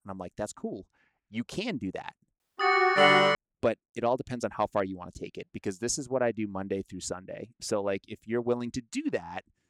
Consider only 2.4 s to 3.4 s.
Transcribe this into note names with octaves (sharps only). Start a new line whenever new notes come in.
F#4 G4 D#6 A6 C#7
D3 G3 A6 C#7 F#7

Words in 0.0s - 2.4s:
And i'm like that's cool. You can do that